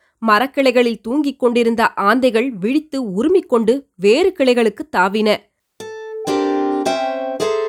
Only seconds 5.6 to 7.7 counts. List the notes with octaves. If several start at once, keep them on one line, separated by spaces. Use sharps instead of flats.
A4
C4 D4 F4 G4 A#4
C4 C#4 C5 C#5 E5 G5
G#4 A4 C5 E5 G#5 A#5